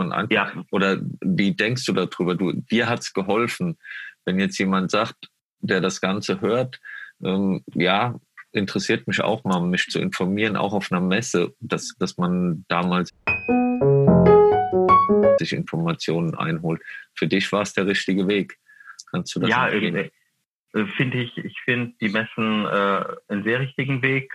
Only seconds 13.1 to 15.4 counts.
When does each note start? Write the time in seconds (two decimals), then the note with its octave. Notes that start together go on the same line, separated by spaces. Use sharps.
13.27 D#7
13.49 B3
13.81 C#3
14.07 F1
14.26 G#4
14.52 F#5
14.72 F#3
14.89 C#6
15.09 G#3
15.23 C#5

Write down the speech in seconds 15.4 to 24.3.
sich Informationen einholt. Für dich war es der richtige Weg. Kannst du das Ja, äh, finde ich, ich finde die Messen äh, einen sehr richtigen Weg.